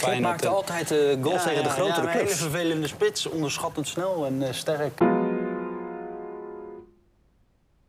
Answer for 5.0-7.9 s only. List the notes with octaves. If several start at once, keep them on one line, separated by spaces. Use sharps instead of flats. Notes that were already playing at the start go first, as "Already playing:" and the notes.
F3 F#3 G#3 B3 F4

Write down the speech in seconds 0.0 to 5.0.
Geert maakte altijd uh, goals ja, tegen de grotere ja, clubs. een hele vervelende spits, onderschattend snel en sterk.